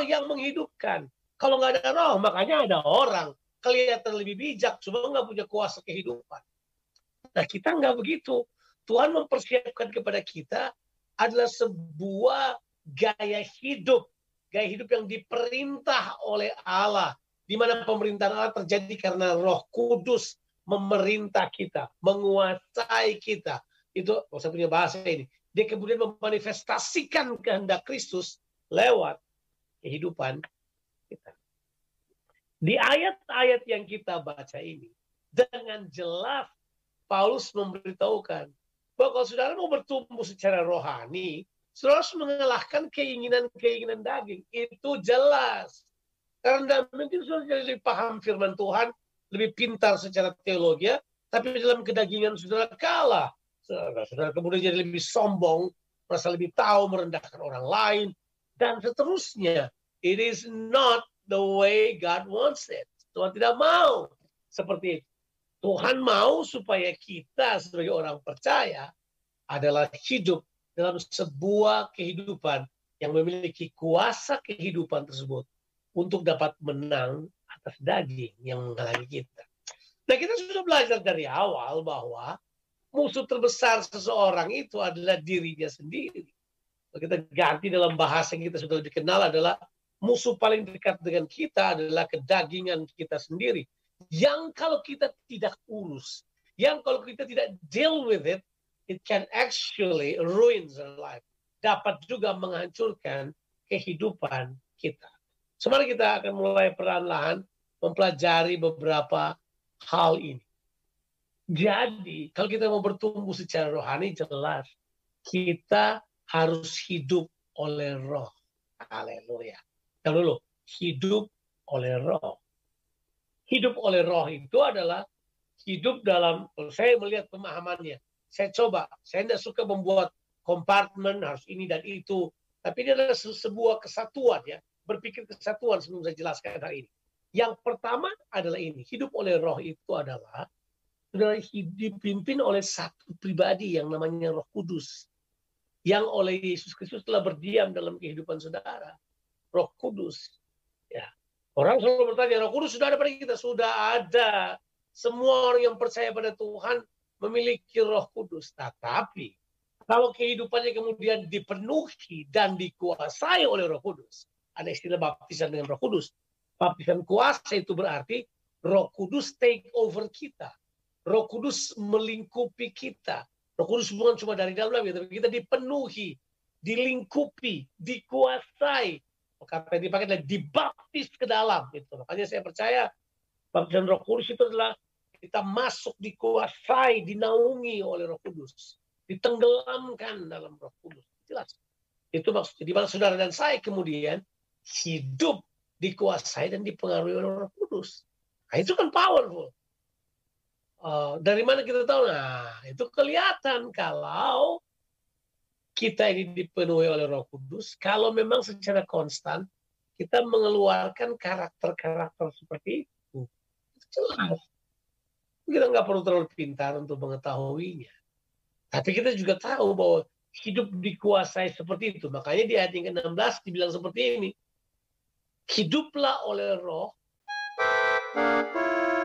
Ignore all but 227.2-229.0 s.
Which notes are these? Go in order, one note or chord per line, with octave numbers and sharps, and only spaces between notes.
G#5
A4 B4 C5 E5 G5 D6
A#3 D4 G#4 F5 F#5
E4 F4 C#5